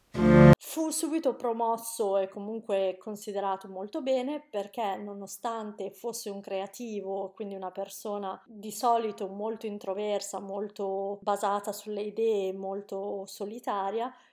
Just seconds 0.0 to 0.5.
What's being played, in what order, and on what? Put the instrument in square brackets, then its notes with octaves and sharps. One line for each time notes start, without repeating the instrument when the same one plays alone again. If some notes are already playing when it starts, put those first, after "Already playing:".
[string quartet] D2 D3 F3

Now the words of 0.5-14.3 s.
Fu subito promosso e comunque considerato molto bene perché nonostante fosse un creativo, quindi una persona di solito molto introversa, molto basata basata sulle idee, molto solitaria,